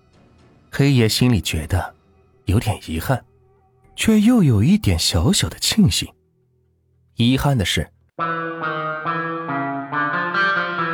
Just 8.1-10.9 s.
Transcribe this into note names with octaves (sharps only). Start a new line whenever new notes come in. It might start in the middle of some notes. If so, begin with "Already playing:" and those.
E3
D#3
E3
C#3
D3
F3
G3
F3
E3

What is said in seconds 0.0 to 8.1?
黑爷心里觉得有点遗憾，却又有一点小小的庆幸。遗憾的是，